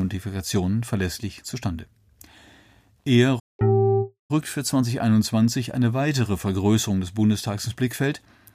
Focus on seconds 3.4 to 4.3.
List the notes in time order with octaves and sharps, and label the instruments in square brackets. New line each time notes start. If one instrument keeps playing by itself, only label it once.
[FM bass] A2 [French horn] G4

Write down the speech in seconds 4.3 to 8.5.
rückt für 2021 eine weitere Vergrößerung des Bundestags ins Blickfeld,